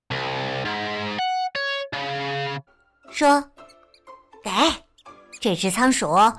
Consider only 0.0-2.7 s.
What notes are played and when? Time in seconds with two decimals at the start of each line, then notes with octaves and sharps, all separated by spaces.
0.11 C2
0.65 G#2
1.19 F#5
1.56 C#5
1.93 C#3